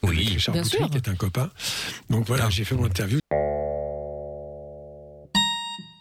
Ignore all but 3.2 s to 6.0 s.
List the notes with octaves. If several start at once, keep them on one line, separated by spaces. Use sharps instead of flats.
D2
A#5